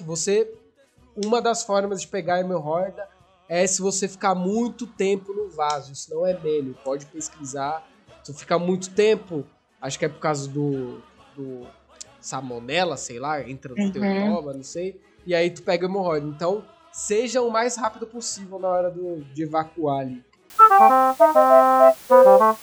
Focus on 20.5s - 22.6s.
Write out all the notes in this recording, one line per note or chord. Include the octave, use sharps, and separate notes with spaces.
A4 E6
G4
G5
A3
C4
D#4 E5
C4 D#5
E5
E5
B3 C5
G3
A3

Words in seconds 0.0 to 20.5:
Você. Uma das formas de pegar hemorroida é se você ficar muito tempo no vaso. Isso não é meme. Pode pesquisar. Se ficar muito tempo, acho que é por causa do. do salmonela, sei lá, entra no teu Uhum. cova, não sei. E aí tu pega hemorroida. Então, seja o mais rápido possível na hora do, de evacuar ali.